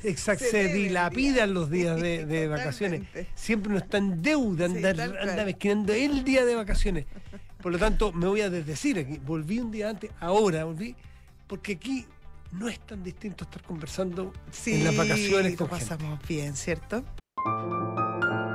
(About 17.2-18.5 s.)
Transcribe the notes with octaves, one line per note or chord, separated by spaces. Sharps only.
C6
A2 D6
F3
D6
A2
A2 D#6
F3
F6
A2